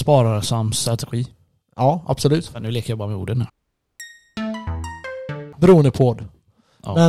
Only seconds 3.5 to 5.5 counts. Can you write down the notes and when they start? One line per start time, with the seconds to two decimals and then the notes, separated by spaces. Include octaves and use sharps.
4.00 A#6
4.37 A3
4.54 B5
4.67 E2
4.84 A#5
5.04 C5
5.29 D3